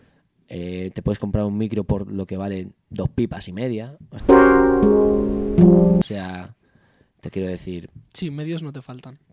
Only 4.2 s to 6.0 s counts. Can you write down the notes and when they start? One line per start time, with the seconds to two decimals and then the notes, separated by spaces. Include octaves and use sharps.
4.29 C#4 F#4 G4 A#4 C5
4.83 G#3
5.58 F3 G3